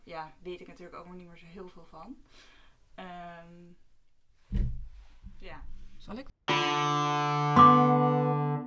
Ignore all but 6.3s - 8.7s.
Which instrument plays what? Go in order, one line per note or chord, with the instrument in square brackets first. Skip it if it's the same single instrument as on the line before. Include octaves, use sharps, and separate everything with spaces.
[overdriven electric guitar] D3 [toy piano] F4
[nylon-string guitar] B3 [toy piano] C6 D6